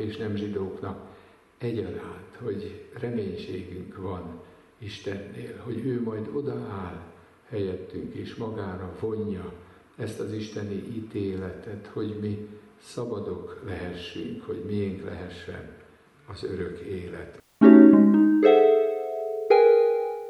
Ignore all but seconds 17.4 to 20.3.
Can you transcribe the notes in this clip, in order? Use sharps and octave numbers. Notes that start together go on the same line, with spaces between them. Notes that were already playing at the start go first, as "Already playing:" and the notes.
A3 C#4 D#4 F#4 G4 C#5
G#3
D#4
G#4 A4 C5 E5 F#5
G#4 A#4 B4 G5 G#5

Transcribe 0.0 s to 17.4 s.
és nem zsidóknak egyaránt, hogy reménységünk van Istennél, hogy ő majd odaáll helyettünk és magára vonja ezt az isteni ítéletet, hogy mi szabadok lehessünk, hogy miénk lehessen az örök élet,